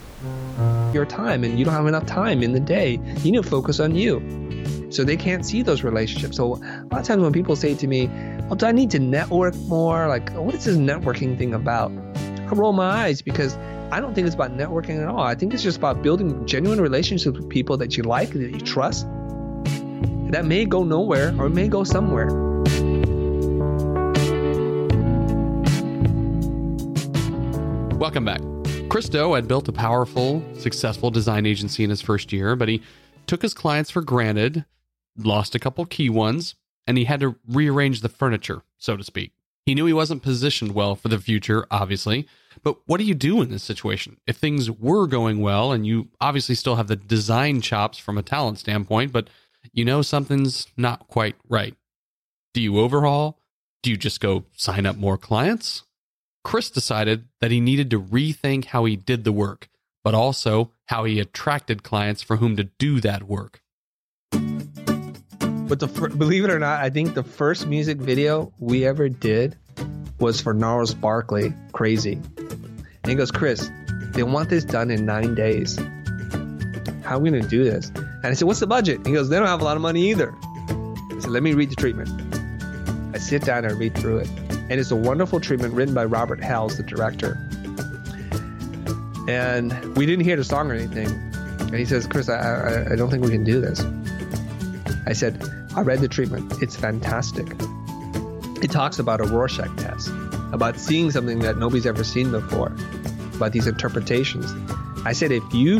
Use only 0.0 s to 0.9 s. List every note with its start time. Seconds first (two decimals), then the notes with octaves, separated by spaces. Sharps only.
0.21 C3
0.55 A#2